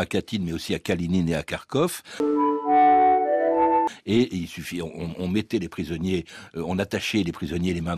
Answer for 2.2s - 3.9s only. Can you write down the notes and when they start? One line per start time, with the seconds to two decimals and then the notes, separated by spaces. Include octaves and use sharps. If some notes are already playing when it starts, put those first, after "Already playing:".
Already playing: D4 A4
2.36 B5
2.65 D4 F#4 A4 F#5
3.23 E4 B4 D5
3.38 E5
3.52 A5